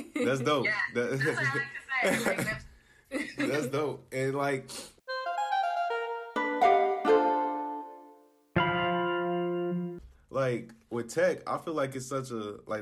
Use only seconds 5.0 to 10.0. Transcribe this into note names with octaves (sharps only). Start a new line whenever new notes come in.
C5
F5
G#5
G5
F5
F5
A#4
D4 B4
G4 D#5 F5 F#5
D4 F4 A4 C5
F3 F5 B5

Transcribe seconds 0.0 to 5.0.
That's dope. Yeah, That- that's what I like to say. I make websites That's dope. And like,